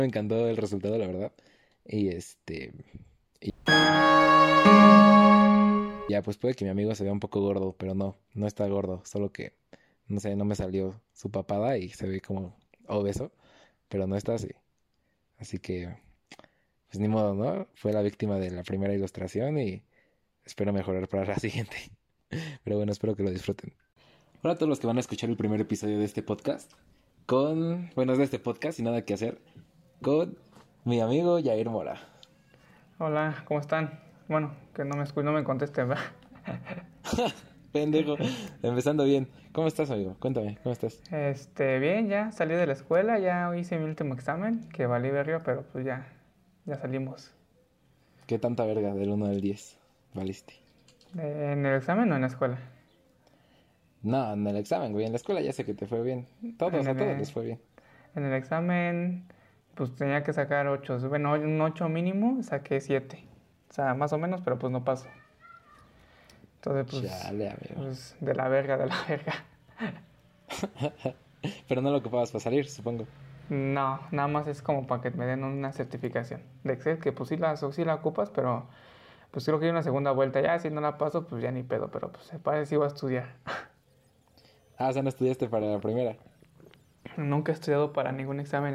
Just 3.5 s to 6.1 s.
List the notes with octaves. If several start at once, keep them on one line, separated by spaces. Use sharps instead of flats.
D#3 G#5 G#6
C#5
G#3 D6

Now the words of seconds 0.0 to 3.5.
encantó el resultado, la verdad. Y este, y